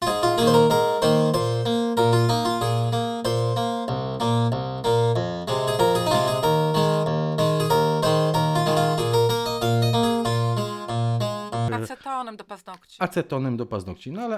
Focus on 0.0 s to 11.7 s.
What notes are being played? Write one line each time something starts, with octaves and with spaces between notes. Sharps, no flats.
F4
G#2 G#4
F4
D#3 A#3 G#4
C5
A#4
G#2 A#4
D#3 A#3 C5
A#2 C5
A#3
A#2 A#4
F4
A#3 D#4
F4
A#2 G#4
A#3
A#2 C5
A#3
C2
A#2 A#3
C2
A#2 A#3
F2
C3 G#3
G#4
F2 A#4
G#4
D#4
C3 G#3 F4
G#4
D#2 A#4
D#3 G#3
D#2
D#3 G#3
G#4
D#2 A#4
D#3 G#3 C5
D#2 A#4
F4
D#3 G#3
F4
A#2 G#4
A#4
A#3 A#4
D#5
A#2 F5
D#5
A#3
G#4
A#2 F4
G#3
A#2
G#3
A#2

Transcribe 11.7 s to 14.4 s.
Acetonem do paznokci. Acetonem do paznokci, no ale...